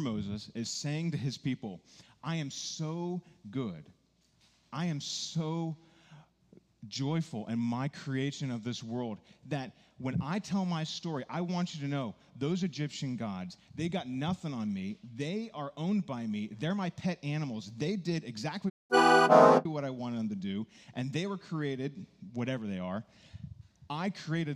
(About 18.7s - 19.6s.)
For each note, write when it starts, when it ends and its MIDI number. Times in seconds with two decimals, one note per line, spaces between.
18.92 19.26 52
18.92 19.26 59
18.92 19.26 67
18.92 19.26 71
18.92 19.26 90
19.28 19.57 51
19.28 19.57 53
19.28 19.57 56
19.28 19.57 57
19.28 19.57 59
19.28 19.57 60